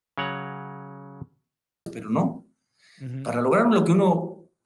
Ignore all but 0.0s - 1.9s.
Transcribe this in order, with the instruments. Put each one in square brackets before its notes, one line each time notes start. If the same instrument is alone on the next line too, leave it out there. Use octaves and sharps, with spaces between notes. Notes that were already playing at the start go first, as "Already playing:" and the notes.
[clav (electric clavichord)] C#3 F#3 C#5 F#5 A#5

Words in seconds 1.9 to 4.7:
pero no. Para lograr lo que uno,